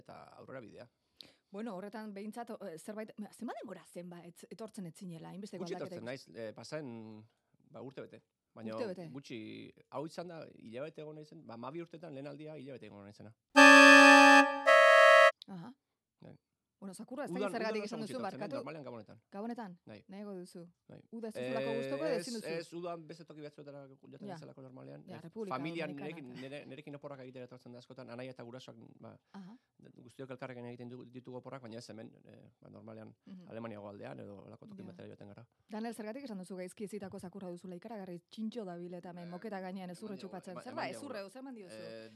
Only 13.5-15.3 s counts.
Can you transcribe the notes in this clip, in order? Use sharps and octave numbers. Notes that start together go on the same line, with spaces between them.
C#4 D5 G#5 A5 D#6 G6
C#5 D#5 E5